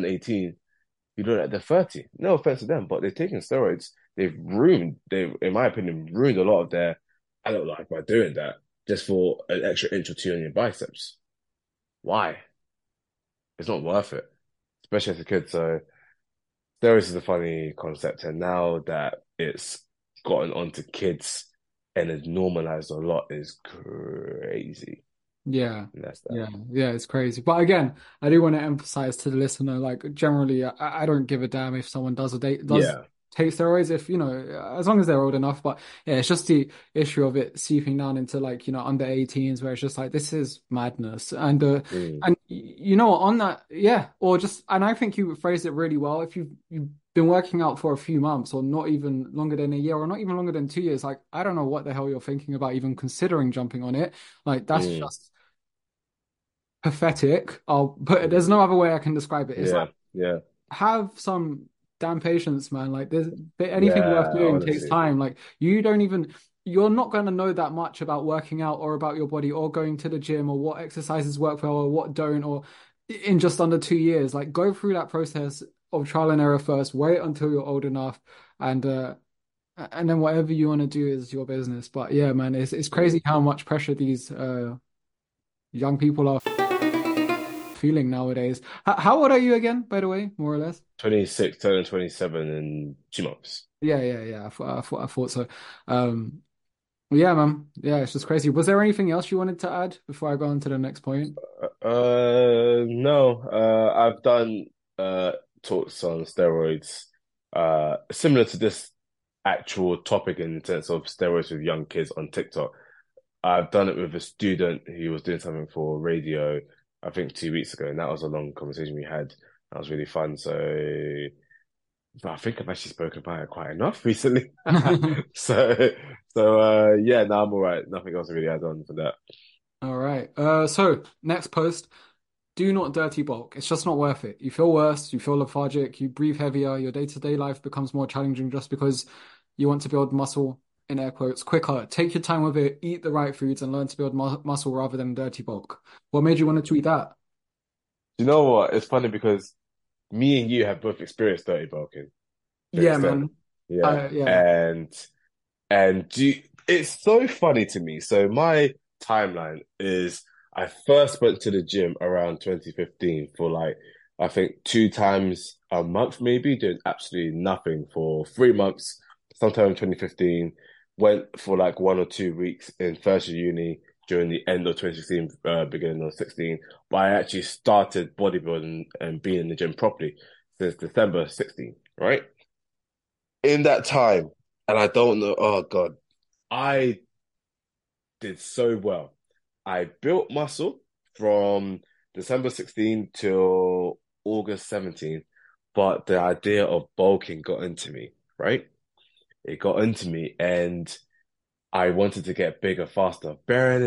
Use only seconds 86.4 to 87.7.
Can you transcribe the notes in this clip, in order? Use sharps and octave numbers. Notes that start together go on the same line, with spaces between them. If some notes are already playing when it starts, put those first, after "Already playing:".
A4
G4
F#4
D#4
E4
E4
D#4
F4